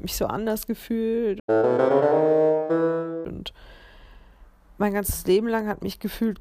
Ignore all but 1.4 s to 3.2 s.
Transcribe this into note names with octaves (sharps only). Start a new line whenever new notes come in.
A2
B2
C3
C#3
D3
D#3
E3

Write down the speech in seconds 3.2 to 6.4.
und mein ganzes Leben lang hat mich gefühlt